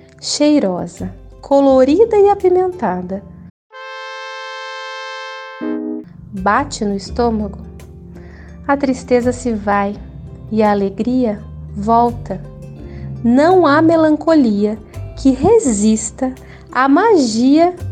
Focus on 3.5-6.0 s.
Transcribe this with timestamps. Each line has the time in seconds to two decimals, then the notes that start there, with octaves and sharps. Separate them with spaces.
3.72 A4 C5
5.61 B3 D#4 G#4